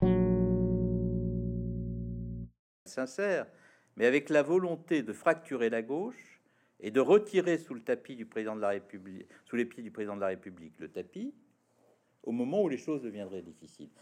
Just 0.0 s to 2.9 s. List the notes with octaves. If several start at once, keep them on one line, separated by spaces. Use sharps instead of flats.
A#1 F#3